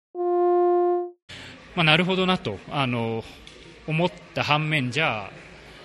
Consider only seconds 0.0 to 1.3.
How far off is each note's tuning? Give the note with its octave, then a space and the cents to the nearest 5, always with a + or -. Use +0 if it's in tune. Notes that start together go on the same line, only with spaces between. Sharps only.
F4 +15